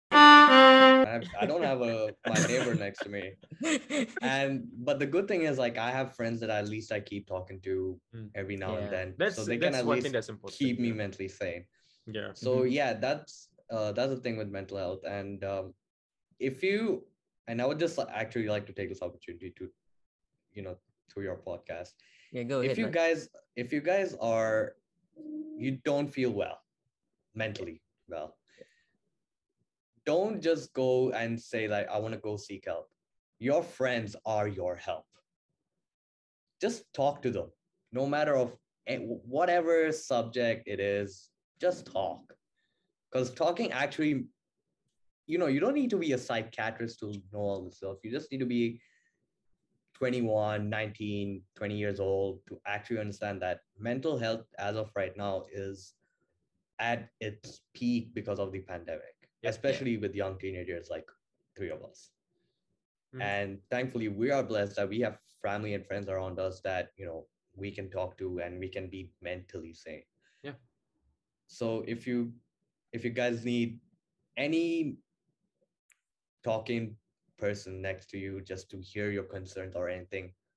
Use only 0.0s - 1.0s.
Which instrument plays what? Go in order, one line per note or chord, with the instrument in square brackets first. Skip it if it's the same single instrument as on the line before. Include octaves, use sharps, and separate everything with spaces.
[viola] D4
C4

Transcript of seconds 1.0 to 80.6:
I, have, I don't have a my neighbor next to me. And but the good thing is like I have friends that at least I keep talking to Mm. every now Yeah. and then. that's so they that's can at one least thing that's important. keep me mentally sane. Yeah. So yeah, that's uh that's the thing with mental health. And um if you and I would just actually like to take this opportunity to, you know, through your podcast. yeah, go if ahead. you man. guys if you guys are you don't feel well mentally well don't just go and say like i want to go seek help your friends are your help just talk to them no matter of whatever subject it is just talk because talking actually you know you don't need to be a psychiatrist to know all this stuff you just need to be 21 19 20 years old to actually understand that mental health as of right now is at its peak because of the pandemic Yeah. especially with young teenagers like three of us Mhm. and thankfully we are blessed that we have family and friends around us that you know we can talk to and we can be mentally sane Yeah. so if you if you guys need any talking person next to you just to hear your concerns or anything,